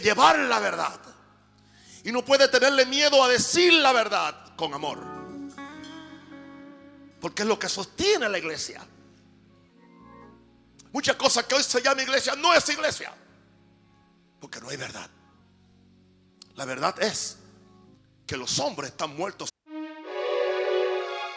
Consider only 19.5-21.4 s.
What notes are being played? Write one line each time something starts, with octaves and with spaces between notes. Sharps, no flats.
D#4
F#4 G#4 B4 C#5 D5
F5 G#5 C#6 D#6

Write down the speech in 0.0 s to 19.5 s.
llevar la verdad. Y no puede tenerle miedo a decir la verdad con amor. Porque es lo que sostiene la iglesia. Muchas cosas que hoy se llama iglesia no es iglesia. Porque no hay verdad. La verdad es que los hombres están muertos